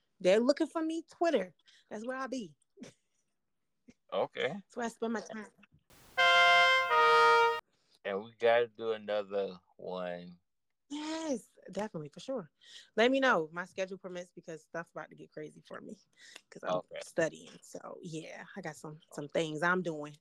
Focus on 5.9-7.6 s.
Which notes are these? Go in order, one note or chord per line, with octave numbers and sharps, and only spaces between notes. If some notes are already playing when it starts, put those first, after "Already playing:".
C5 F5
A#4 D#5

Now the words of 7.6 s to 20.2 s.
And we gotta do another one. Yes, definitely for sure. Let me know. My schedule permits because stuff's about to get crazy for me because I'm Okay. studying. So yeah, I got some some things I'm doing.